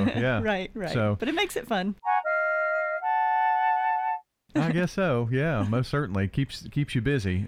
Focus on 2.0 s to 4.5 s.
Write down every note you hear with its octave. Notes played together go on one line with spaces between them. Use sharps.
F#5 G#5 A#5 C#6
D#5 F5 F6
F#5 A5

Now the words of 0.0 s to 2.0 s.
Yeah. right, right. So but it makes it fun.